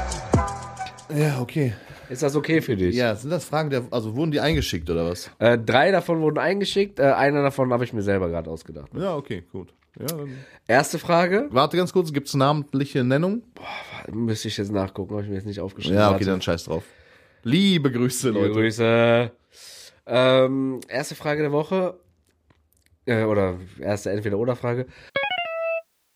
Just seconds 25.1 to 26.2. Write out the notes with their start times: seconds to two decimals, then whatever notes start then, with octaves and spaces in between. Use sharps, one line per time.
25.16 C#5
25.23 G#5
25.31 F#5
25.38 F5
25.45 E5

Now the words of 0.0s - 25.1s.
Ja, okay. Ist das okay für dich? Ja, sind das Fragen der, also wurden die eingeschickt oder was? Äh, drei davon wurden eingeschickt, äh, einer davon habe ich mir selber gerade ausgedacht. Ja, okay, gut. Ja. Erste Frage, Warte ganz kurz, gibt's namentliche Nennung? müsste ich jetzt nachgucken, habe ich mir jetzt nicht aufgeschrieben. Ja, okay, Warte. dann scheiß drauf. Liebe Grüße, Liebe Leute. Grüße. Ähm, erste Frage der Woche. Äh, oder erste Entweder-Oder-Frage.